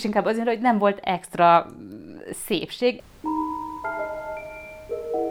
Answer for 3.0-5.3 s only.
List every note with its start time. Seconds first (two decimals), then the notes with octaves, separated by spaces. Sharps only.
3.24 D#4 A#5 B5
3.84 E5 G#5 A5 F6 C7
3.99 D#5
4.37 D7
4.89 G#4 A#4 D#5
5.14 E4 D#5 F#5